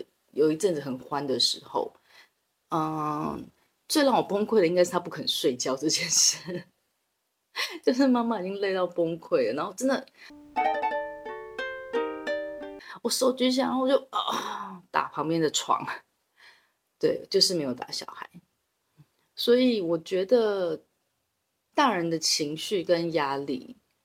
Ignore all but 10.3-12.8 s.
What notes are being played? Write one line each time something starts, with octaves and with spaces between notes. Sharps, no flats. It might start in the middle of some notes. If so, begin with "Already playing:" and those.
Already playing: D4
D#4 A4 D#5 F#5 G5 A5
D5
F#5 A5
D5
F#4 A4
C5
D#4 G4 A#4
D5
D4 G4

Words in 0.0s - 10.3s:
有一阵子很欢的时候，嗯。最让我崩溃的应该是他不肯睡觉这件事，就是妈妈已经累到崩溃了，然后真的